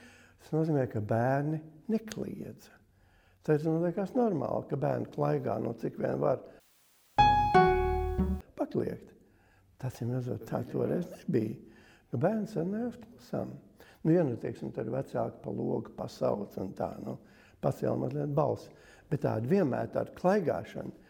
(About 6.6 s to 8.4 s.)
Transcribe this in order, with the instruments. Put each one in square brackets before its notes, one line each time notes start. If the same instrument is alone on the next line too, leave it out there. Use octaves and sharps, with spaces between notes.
[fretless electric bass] F#1 B2 [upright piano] G#5
[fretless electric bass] E3 F#3 [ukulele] F#4
[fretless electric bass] D1
D2 F#3 G3